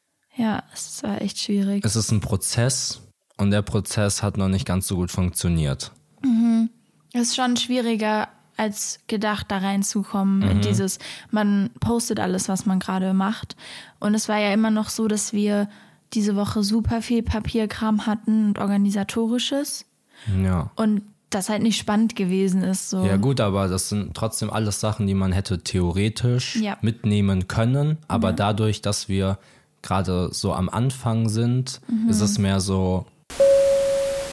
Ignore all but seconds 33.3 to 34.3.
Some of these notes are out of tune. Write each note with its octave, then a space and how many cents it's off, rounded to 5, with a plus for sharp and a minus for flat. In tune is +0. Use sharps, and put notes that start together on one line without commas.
C#5 -10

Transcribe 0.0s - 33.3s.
ja, es war echt schwierig. Es ist ein Prozess und der Prozess hat noch nicht ganz so gut funktioniert. Es ist schon schwieriger als gedacht, da reinzukommen Mhm. in dieses, man postet alles, was man gerade macht. Und es war ja immer noch so, dass wir diese Woche super viel Papierkram hatten und organisatorisches Ja. und das halt nicht spannend gewesen ist. So. Ja gut, aber das sind trotzdem alles Sachen, die man hätte theoretisch Ja. mitnehmen können. Aber dadurch, dass wir gerade so am Anfang sind, Mhm. ist es mehr so,